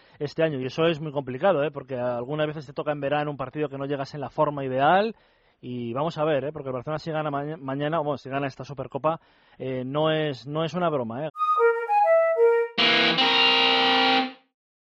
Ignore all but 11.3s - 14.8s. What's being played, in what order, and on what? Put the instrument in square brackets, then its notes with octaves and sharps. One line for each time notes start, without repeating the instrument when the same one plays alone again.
[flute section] D#6
A#4
A#4
G#5
E5
A#4
[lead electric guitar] E3 A#3
C4 A#4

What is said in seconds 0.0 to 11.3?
este año, y eso es muy complicado, ¿eh? porque algunas veces te toca en verano un partido que no llegas en la forma ideal y vamos a ver, ¿eh? porque el Barcelona si gana ma mañana, bueno, si gana esta Supercopa, eh, no es no es una broma, ¿eh?